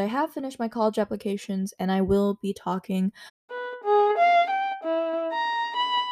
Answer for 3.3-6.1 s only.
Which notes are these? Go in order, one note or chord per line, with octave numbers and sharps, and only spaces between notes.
B4
G#4
F5
G5
E4
A#5
B5